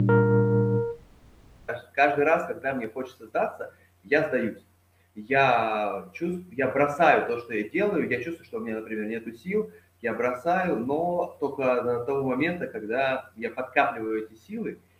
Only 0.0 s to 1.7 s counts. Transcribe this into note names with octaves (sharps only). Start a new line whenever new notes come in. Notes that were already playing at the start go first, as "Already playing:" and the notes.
Already playing: A#2 G3 D4
A#4